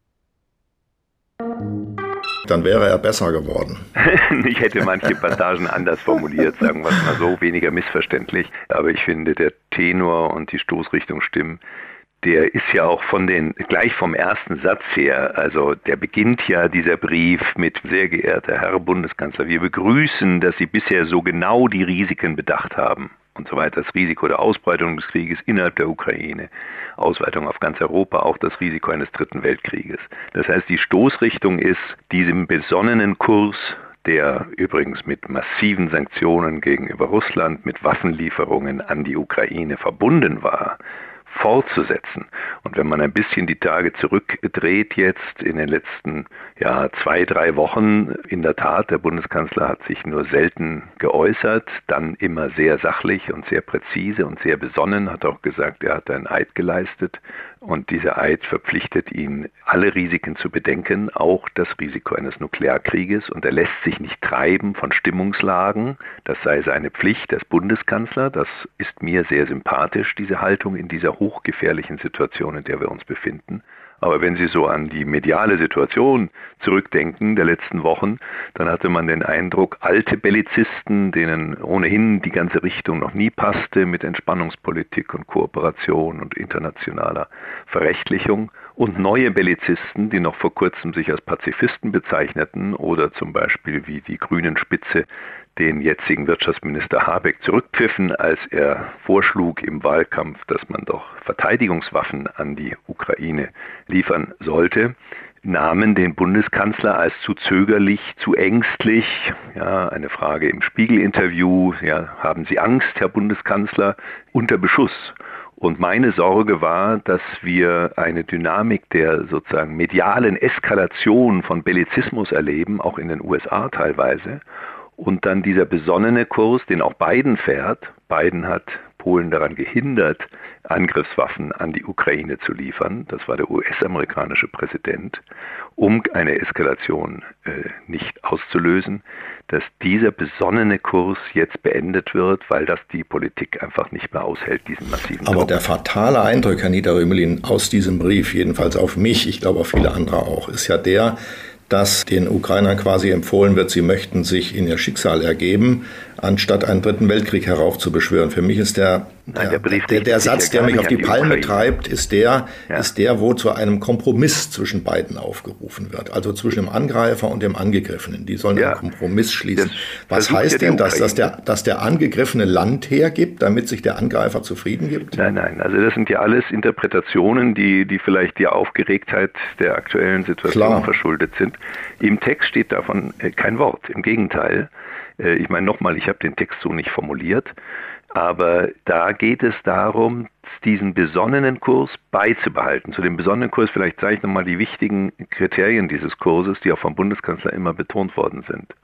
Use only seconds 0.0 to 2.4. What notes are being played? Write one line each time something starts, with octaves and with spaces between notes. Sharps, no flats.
A#3
G#2
G4
E6